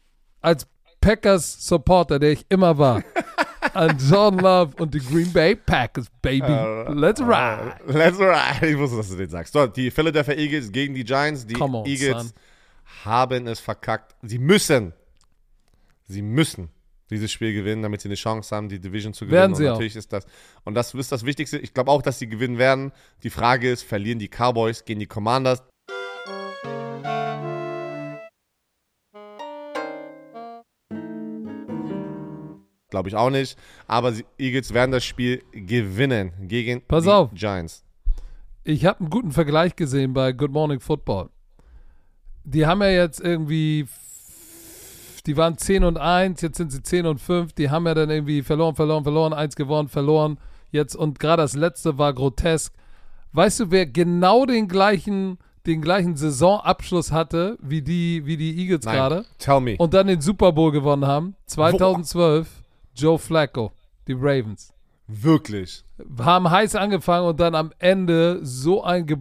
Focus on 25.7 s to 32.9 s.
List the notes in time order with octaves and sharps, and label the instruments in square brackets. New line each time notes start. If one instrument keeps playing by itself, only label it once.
[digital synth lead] G4 [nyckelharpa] B4 F5
[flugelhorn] G3 [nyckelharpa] C#5 [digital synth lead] C#6
[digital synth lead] C#3 [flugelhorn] A#3
[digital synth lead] D3 [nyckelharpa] A3 F#5 [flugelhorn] F5
[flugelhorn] F4 [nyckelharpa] E5
[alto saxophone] G#3
[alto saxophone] D4 [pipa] A#5
[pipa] D#3 C#4 C5
[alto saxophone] A#3
[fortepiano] E3 [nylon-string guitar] A3 D#4
[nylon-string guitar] C#4 D#4 G#4
[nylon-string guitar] D2 D#3 [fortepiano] A2 B3
[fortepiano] G3